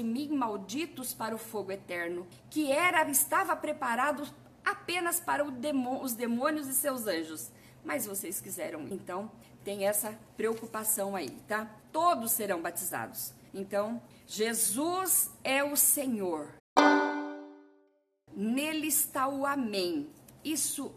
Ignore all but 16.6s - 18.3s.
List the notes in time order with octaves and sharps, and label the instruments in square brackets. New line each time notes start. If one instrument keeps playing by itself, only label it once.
[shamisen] D4 G4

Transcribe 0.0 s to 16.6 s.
mim, malditos, para o fogo eterno, que era estava preparado apenas para os demônios e seus anjos. Mas vocês quiseram. Então, tem essa preocupação aí, tá? Todos serão batizados. Então, Jesus é o Senhor.